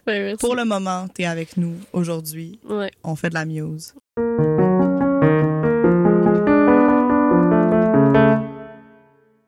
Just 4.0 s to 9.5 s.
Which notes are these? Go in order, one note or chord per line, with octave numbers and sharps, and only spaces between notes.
A#3
D#3
F#3
C#4
C#4
D#3
D#3
A#3
F3
G#3
G#3
D4
B3
B3
D4
F3
A3
A3
C#3
A3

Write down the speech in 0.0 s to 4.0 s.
Ouais. Pour le moment, tu es avec nous aujourd'hui. Ouais, On fait de la muse.